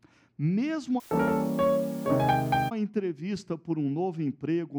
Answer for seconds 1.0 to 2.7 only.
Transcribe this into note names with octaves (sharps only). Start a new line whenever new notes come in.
E3 G3 A#3 C#4 A4
A#4
A4
C#5
C3 D#3 G#3 C#5
G#5
G5
G5